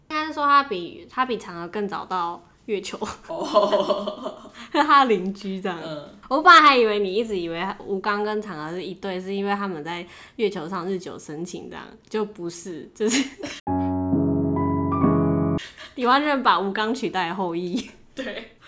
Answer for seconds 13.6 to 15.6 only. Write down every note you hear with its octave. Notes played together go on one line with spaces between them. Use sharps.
F#2 G#5
C#3 E3 G#3
F#2 B5
D6
C#3 E3 G#3 C#6